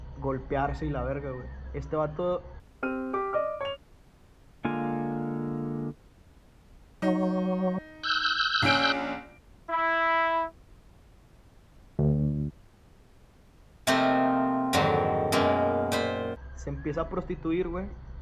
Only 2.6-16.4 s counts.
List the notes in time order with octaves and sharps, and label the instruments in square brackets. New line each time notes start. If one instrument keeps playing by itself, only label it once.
[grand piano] C4 G4 F6 D#7
G4 D6
D5 D#5 D6 F6
C#5 F7
[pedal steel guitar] D3 G#3 A#3 F4 G#5
[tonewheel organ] F#3 [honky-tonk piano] D#4
[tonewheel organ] E6 F#6 G6
[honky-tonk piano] A#1 C#4 D7
[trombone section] E4
[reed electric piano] D2
[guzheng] C3 F3 A3 A#3 C4 D#4
F2 G#2 D3 D#3 F#3
F#2 B2 G#3 A#3
A#2 C5 B5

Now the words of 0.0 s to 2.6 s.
golpearse y la verga, güey. Este vato